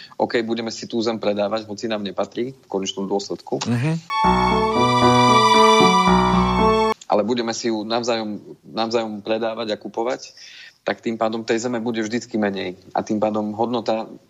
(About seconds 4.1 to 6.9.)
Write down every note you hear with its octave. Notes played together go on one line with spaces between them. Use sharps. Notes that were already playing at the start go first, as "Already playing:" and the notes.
Already playing: A5 C#6
B1
A3
B2 B5 D6
B2
A3
A3
F#3
B1
B1 A5 C#6
A3